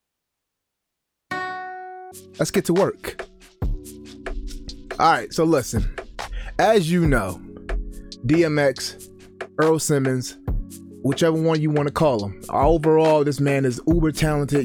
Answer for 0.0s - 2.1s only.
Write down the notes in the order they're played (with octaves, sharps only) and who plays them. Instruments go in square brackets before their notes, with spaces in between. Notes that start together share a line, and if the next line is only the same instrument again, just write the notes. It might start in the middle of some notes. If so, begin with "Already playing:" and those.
[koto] F#4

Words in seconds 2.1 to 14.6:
Let's get to work. All right, so listen. As you know, DMX, Earl Simmons, whichever one you want to call him. Overall, this man is uber talented.